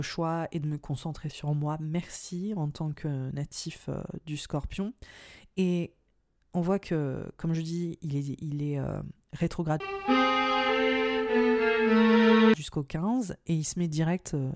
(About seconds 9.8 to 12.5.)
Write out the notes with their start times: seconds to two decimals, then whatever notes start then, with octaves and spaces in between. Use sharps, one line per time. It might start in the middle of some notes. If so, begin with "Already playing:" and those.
Already playing: G4
10.07 C4 G#4
10.68 A4
11.27 B3 A4
11.57 A#3
11.87 A3 A#4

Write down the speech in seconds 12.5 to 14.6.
jusqu'au 15 et il se met direct euh,